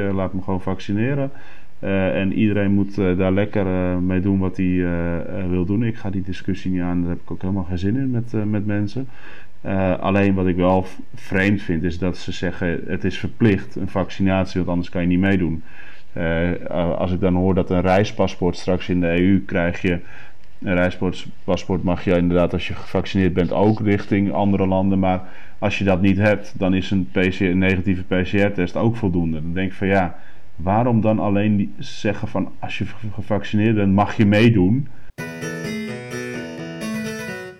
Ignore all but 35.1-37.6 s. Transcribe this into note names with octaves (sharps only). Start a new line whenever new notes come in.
E2 B4
E2 A4
A3 G#4
B2
B2 A4
E2
E2
A3 C#5
B4
A3 A4
B4
F#3